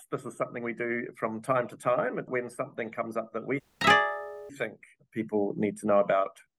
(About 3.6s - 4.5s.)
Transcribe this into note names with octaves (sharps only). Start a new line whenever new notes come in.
G#4 D5 E5 A#5